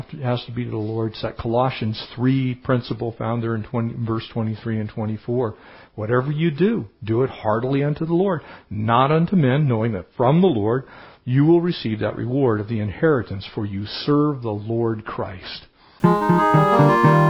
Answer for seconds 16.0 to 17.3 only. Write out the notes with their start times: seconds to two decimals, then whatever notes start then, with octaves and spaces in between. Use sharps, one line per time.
16.04 F3 G#3
16.21 D#4
16.29 F3
16.38 G#4
16.54 D#3 G3
16.72 A#3
16.79 D3
16.88 F4
17.04 D#3 G3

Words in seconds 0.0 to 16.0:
has to be to the Lord. It's that Colossians 3 principle found there in 20, verse 23 and 24. Whatever you do, do it heartily unto the Lord, not unto men, knowing that from the Lord you will receive that reward of the inheritance, for you serve the Lord Christ.